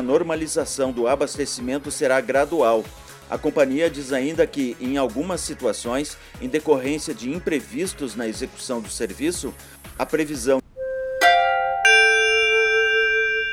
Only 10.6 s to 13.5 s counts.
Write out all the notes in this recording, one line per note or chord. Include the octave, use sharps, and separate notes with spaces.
C5
G4 F5
A4 G6 D7 F7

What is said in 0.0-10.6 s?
normalização do abastecimento será gradual a companhia diz ainda que, em algumas situações, em decorrência de imprevistos na execução do serviço, a previsão